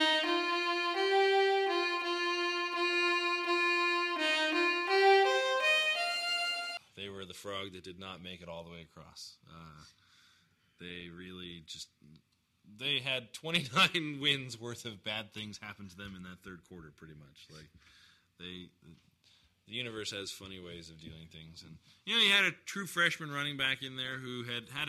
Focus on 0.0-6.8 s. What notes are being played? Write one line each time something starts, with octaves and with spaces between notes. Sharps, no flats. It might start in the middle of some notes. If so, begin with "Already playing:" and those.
Already playing: D#4
F4
G4
F4
F4
F4
F4
D#4
F4
G4
C5
D#5
F5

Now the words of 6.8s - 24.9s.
they were the frog that did not make it all the way across. Uh, they really just they had 29 wins worth of bad things happen to them in that third quarter pretty much. Like they the universe has funny ways of dealing things. And you know you had a true freshman running back in there who had had